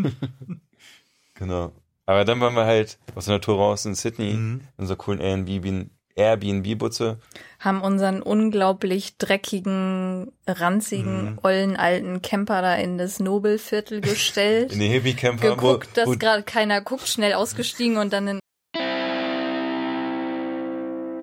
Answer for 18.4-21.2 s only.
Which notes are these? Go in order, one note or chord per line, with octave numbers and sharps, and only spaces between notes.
C4 E4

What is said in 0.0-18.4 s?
Genau. Aber dann waren wir halt aus der Natur raus in Sydney, Mhm. in unserer coolen Airbnb, Airbnb-Butze. Haben unseren unglaublich dreckigen, ranzigen, Mhm. ollen alten Camper da in das Nobelviertel gestellt. In die Hippie-Camper, wo, geguckt, dass wo, gerade keiner guckt, schnell ausgestiegen und dann in